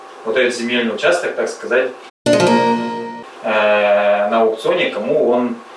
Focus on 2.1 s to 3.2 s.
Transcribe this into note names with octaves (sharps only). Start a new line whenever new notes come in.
D4
G#3
F3
A#3